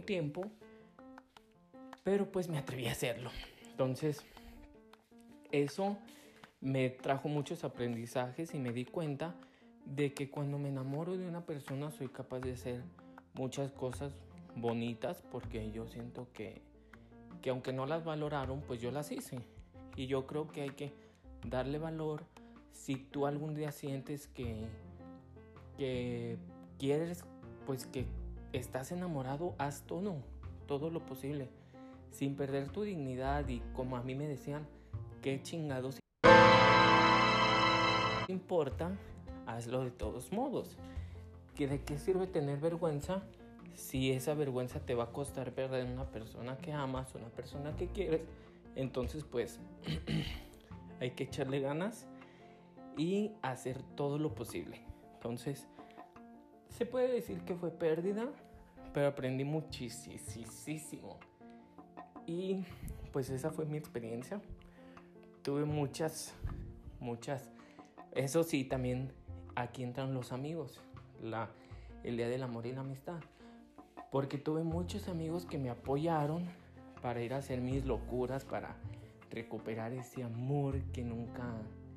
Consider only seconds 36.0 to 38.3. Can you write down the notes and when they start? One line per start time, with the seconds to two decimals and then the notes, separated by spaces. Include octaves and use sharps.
36.24 B1 A2 B4 C5 A5 B5 C6 E6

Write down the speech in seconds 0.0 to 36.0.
tiempo, pero pues me atreví a hacerlo. Entonces, eso me trajo muchos aprendizajes y me di cuenta de que cuando me enamoro de una persona soy capaz de hacer muchas cosas bonitas porque yo siento que, que aunque no las valoraron, pues yo las hice. Y yo creo que hay que darle valor si tú algún día sientes que, que quieres, pues que estás enamorado, haz todo, todo lo posible, sin perder tu dignidad y como a mí me decían, ¿qué chingados